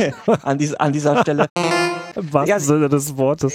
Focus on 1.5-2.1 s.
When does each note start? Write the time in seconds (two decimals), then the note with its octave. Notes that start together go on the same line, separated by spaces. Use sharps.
1.56 F3
1.64 E3
1.71 F4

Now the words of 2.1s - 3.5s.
Was ja, Sinne des Wortes.